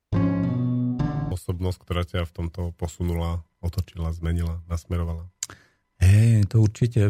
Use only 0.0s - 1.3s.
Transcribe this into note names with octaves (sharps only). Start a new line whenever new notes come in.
G#2 F3 C#4
B2
A1 D3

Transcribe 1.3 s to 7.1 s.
osobnost, která tě v tomto posunula, otočila, zmenila, nasmerovala? Hej, to určitě,